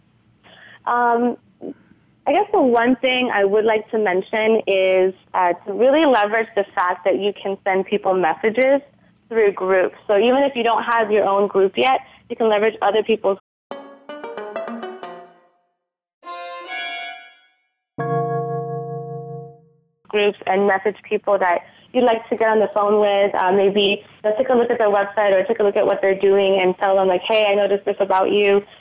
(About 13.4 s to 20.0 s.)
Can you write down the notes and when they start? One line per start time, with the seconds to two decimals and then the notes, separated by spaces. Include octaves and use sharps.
13.71 C#4
14.09 D4
14.24 A#4
14.37 G#3
14.56 E5
14.68 A#3
14.83 F#4
15.03 F3
16.25 F4 C5
16.68 F5 F#5 F#6 G#6 C#7 D7
17.98 C#3 E3 A#4 F5 C#6 G#6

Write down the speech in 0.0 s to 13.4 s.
Um, I guess the one thing I would like to mention is uh, to really leverage the fact that you can send people messages through groups. So even if you don't have your own group yet, you can leverage other people's